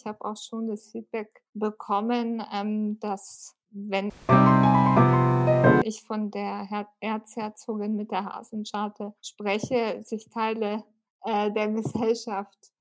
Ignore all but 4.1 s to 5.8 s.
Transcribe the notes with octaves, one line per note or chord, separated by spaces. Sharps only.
C3 G3 C4 D#4 D6
C6
G#5
B5
C6
C3 F3 B3 D6
C6
D#5
D3 F3 G#3 B3 C5